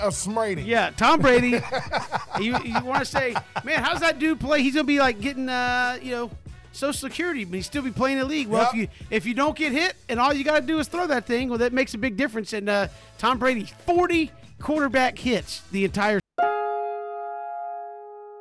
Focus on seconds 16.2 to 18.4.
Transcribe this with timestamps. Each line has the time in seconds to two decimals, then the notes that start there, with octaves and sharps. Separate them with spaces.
16.38 G#4 F5